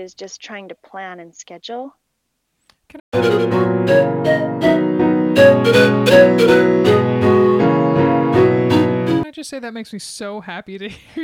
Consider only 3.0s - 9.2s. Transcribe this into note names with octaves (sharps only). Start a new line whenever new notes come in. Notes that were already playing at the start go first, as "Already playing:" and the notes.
A#2 F#3 B3 B4
A#4
G#4
A#4
A#2 F#3 B3 F#4
C#3 E3 A#3 C#5
C#3 E3 A#3 D#5
D#3 F#3 B3 D#4 E5
D#3 F#3 B3 D#4
B2 G#3 C#4 C#5
A#4
B2 G#3 C#4 B4
B4
F#3 B3 E4 C#5
A#4
F#3 B3 E4 B4
B2 G#3 B3 G#4
B2 G#3 B3 F#4
C#3 E3 A#3 C#4
C#3 E3 A#3 C#4
B2 F#3 B3 E4 F#4
B2 F#3 B3 D#4 E4
C#3 E4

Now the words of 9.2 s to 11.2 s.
I just say that makes me so happy to hear